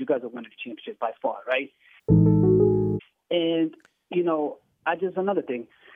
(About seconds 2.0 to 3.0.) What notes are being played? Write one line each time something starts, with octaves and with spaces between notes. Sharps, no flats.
A1 A2 E3 G#3 D#4 A4
A4
F#4
G#4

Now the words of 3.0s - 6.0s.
And you know, I just another thing.